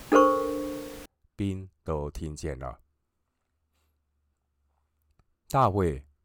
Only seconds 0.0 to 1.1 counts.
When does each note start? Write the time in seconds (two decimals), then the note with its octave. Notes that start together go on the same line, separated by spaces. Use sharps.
0.12 D4 A4 A#4 C5 C#6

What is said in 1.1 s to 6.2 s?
兵都听见了。大卫。